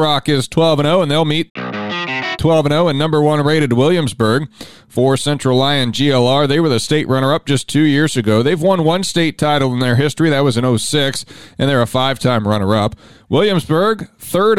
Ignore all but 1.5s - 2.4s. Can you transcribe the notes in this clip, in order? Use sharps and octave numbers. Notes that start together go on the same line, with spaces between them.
B1
G#2
F3
C3
E4 F#4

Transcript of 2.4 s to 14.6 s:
12 and 0 and number one rated Williamsburg. For Central Lyon GLR, they were the state runner up just two years ago. They've won one state title in their history. That was in 06, and they're a five time runner up. Williamsburg, third